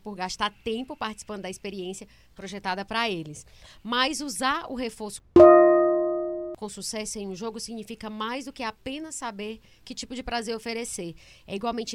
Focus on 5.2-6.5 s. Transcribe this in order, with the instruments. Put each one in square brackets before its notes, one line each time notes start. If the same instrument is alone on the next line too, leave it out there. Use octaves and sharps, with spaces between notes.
[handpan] F4 D#5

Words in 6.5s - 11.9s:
com sucesso em um jogo significa mais do que apenas saber que tipo de prazer oferecer. É igualmente